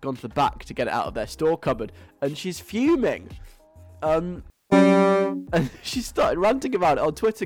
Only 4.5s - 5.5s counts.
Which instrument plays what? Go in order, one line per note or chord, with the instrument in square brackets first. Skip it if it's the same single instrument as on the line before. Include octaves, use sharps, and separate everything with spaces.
[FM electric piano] F#3 C#4 [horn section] G3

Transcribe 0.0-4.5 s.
gone to the back to get it out of their store cupboard, and she's fuming. Um,